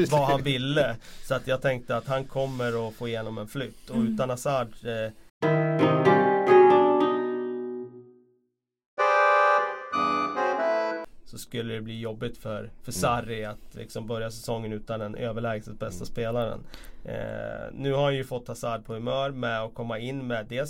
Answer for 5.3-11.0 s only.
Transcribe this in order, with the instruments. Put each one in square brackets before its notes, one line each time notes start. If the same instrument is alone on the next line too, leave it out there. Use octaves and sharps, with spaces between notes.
[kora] D#3 E4
C3 D#3 D#4
G3 C#4 F4 G4
B2 G#4 C#5 D#5
D4
D#4
[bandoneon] G4 G#4 B4 C5 D5 G5
E2 G2 D6 D#6 F#6
C4 C#4 F#4 G#4 C5
A3 E4 B4 E5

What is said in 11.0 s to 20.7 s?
så skulle det bli jobbigt för, för mm. Sarri att liksom börja säsongen utan den överlägset bästa mm. spelaren. Eh, nu har han ju fått Hazard på humör med att komma in med dels